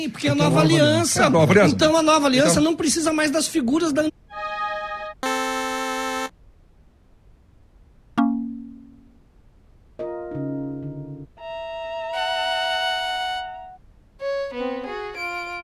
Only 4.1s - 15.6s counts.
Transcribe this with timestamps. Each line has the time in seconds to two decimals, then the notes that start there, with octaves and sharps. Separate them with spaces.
4.33 D#5 G#5
5.23 C4 A4
8.18 A#3 C#4
9.99 F4 A#4 D#5
10.31 C#3 D#4
10.83 D3
11.40 E5 A#5
12.14 F#5
14.21 C#5
14.54 B3 C4
14.86 F#4 G#4
15.17 F4 D7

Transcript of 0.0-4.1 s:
Sim, porque é a Então, nova nova aliança. É a nova aliança. Então a nova aliança Então- não precisa mais das figuras da Viu?